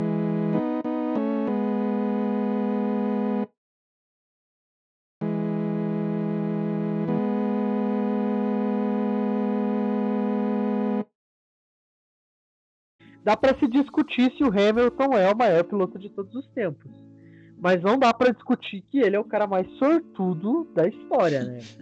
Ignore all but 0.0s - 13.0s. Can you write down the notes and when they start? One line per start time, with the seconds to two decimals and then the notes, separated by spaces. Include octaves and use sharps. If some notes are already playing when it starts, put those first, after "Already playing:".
Already playing: E3 G#3
0.53 B3 D#4
0.84 B3 D#4
1.15 A3 C#4
1.47 G#3 B3
5.21 E3 G#3
7.08 G#3 B3